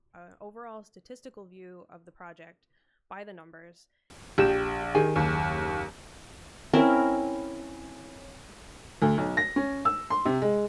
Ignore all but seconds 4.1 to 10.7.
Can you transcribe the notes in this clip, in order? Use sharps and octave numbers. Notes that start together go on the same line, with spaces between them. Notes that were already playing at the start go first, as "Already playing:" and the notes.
A#1 G4 E7
D#3 G4 G#4 G#5
F#1 D#2
C4 C#4 E4 A#4
D2
B1
A#6
C#4
E6
C6
C3
G#3